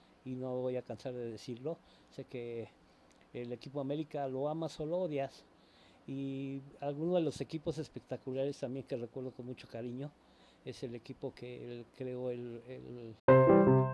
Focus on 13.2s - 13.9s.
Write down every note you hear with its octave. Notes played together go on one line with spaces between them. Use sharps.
C3 C5
E3 G3
C3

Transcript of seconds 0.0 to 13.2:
y no voy a cansar de decirlo. Sé que el equipo América lo amas o lo odias. Y algunos de los equipos espectaculares también que recuerdo con mucho cariño es el equipo que creó el,